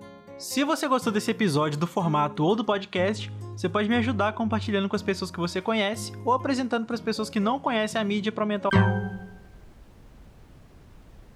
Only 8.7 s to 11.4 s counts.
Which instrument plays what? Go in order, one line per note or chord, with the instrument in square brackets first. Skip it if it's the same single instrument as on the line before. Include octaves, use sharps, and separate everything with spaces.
[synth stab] G#2 F#3 G3 G6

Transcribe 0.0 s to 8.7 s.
Se você gostou desse episódio do formato ou do podcast, você pode me ajudar compartilhando com as pessoas que você conhece ou apresentando para as pessoas que não conhecem a mídia para aumentar